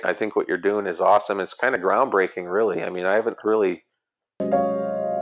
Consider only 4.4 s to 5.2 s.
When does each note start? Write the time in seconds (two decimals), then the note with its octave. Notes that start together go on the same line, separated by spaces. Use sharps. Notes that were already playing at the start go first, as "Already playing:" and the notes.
Already playing: C#2 C3 F#3 C#4 C5 D#5
4.52 C#5 F5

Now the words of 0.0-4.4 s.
I think what you're doing is awesome. It's kind of groundbreaking, really. I mean, I haven't really.